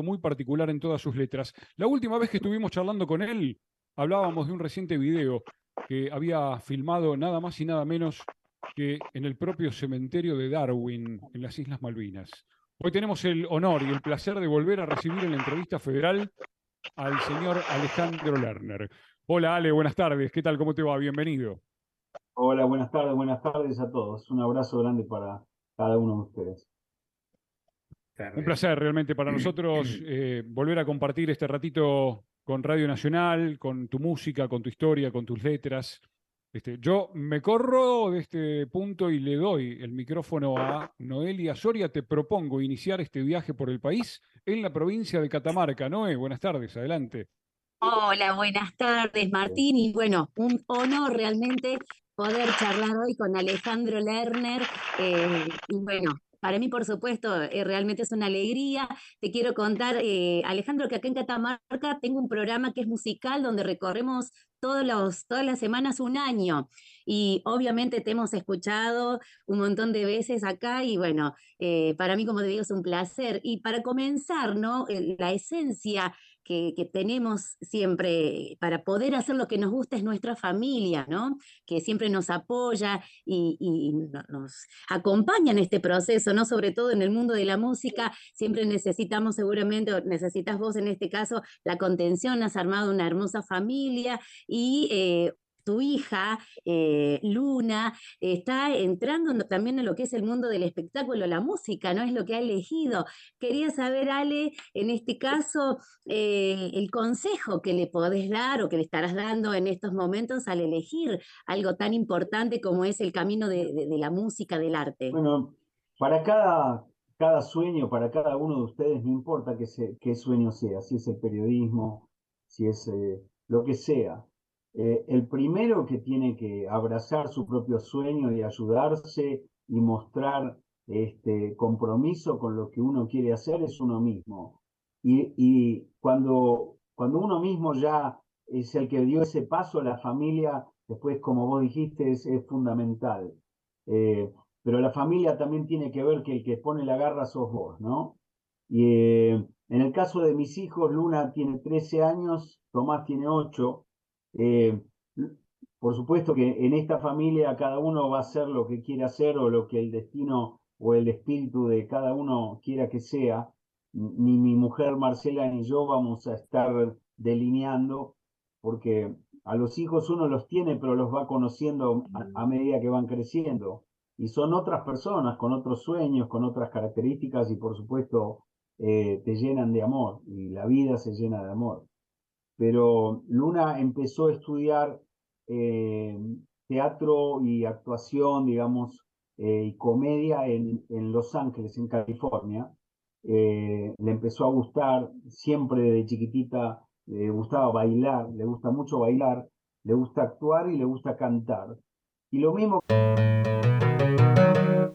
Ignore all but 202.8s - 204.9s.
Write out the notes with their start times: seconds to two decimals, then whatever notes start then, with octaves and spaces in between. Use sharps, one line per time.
202.90 A2
203.17 A2
203.45 A2
203.63 B2
203.81 B2 D#3
203.99 C#3
204.18 B2 D#3
204.36 D#3 F#3
204.55 D#3 F#3